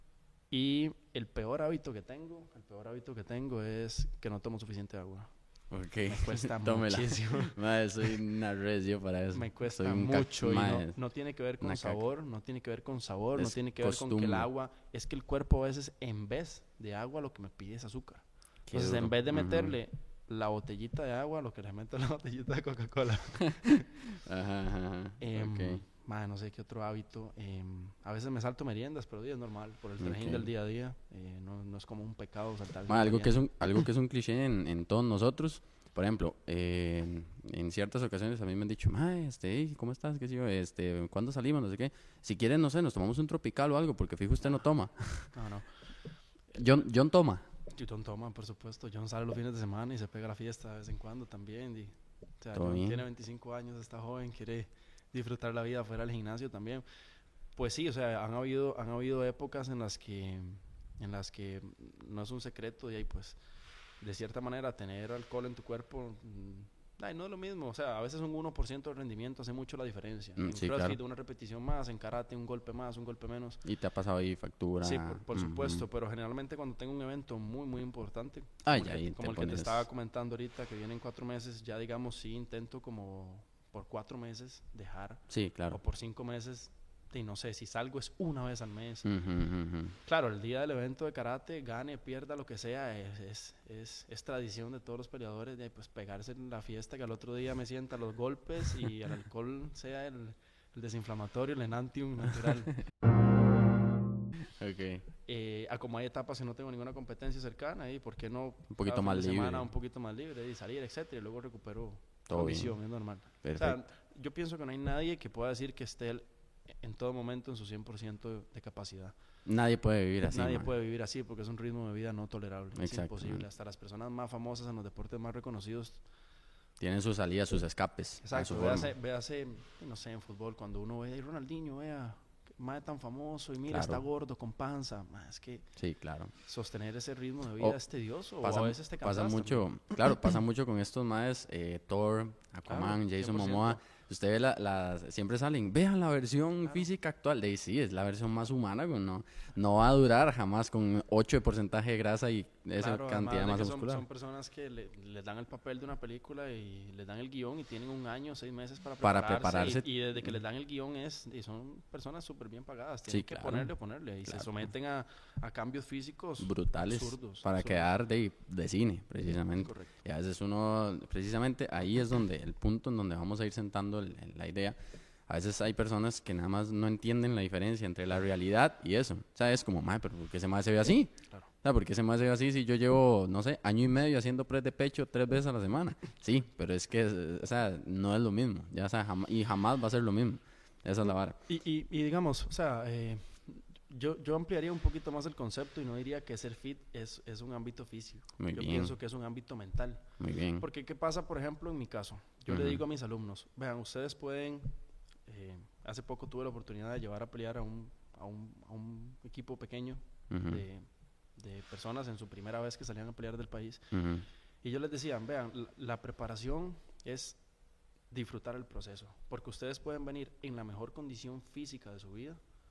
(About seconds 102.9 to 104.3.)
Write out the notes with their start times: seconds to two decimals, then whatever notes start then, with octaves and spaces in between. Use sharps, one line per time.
103.02 C2 A#2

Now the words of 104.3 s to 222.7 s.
Ok. Eh, a como hay etapas que no tengo ninguna competencia cercana, y por qué no Un poquito más de semana libre. un poquito más libre y salir, etcétera, y luego recupero Todo bien. es normal. Perfecto. O sea, yo pienso que no hay nadie que pueda decir que esté en todo momento en su 100% de capacidad. Nadie puede vivir así. nadie ma. puede vivir así porque es un ritmo de vida no tolerable, es imposible. man. Hasta las personas más famosas en los deportes más reconocidos Tienen sus salidas, sus escapes. Exacto, su véase, véase, no sé, en fútbol, cuando uno ve Ronaldinho, vea, más tan famoso y mira, Claro. está gordo, con panza, ma, es que Sí, claro. sostener ese ritmo de vida O es tedioso, Pasa, o a veces te pasa cansas mucho, claro, pasa mucho con estos maes, eh, Thor, Aquaman, Claro, Jason 100%. Momoa, usted ve la, la- siempre salen, vean la versión física actual. De sí, es la versión más humana, no, no va a durar jamás con 8 de porcentaje de grasa y esa Claro, cantidad de masa que son, muscular. son personas que le, les dan el papel de una película y les dan el guion y tienen un año, seis meses para Para prepararse. prepararse. Y, y desde que les dan el guion es, y son personas súper bien pagadas. Sí, Tienen que claro. ponerle, ponerle. Y se Claro. someten a, a cambios físicos brutales absurdos, para absurdos. quedar de, de cine, precisamente. Correcto. Y a veces uno, precisamente ahí es donde, el punto en donde vamos a ir sentando el- la idea. A veces hay personas que nada más no entienden la diferencia entre la realidad y eso. O sea, es como, madre, pero ¿por qué se ve así? Claro. O sea, ¿por qué se me hace así si yo llevo, no sé, año y medio haciendo press de pecho tres veces a la semana? Sí, pero es que, o sea, no es lo mismo. Ya, o sea, jam- y jamás va a ser lo mismo. Esa es la vara. Y, y, y digamos, o sea, eh, yo, yo ampliaría un poquito más el concepto y no diría que ser fit es, es un ámbito físico. Muy yo bien. pienso que es un ámbito mental. Muy bien. Porque, ¿qué pasa, por ejemplo, en mi caso? Yo le digo a mis alumnos, vean, ustedes pueden, eh, hace poco tuve la oportunidad de llevar a pelear a un, a un, a un equipo pequeño de, de personas en su primera vez que salían a pelear del país. Y yo les decía, vean, la, la preparación es disfrutar el proceso, porque ustedes pueden venir en la mejor condición física de su vida,